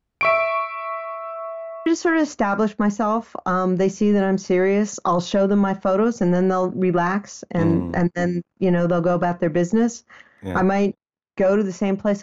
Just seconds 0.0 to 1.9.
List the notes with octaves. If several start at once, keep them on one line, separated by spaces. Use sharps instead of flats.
E5 C#6 D7